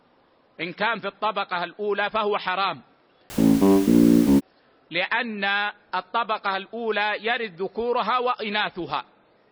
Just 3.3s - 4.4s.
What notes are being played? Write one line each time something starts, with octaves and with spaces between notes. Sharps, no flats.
A1
G2
A#1
C#2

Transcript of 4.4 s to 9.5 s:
لأن الطبقة الأولى يرد ذكورها وإناثها.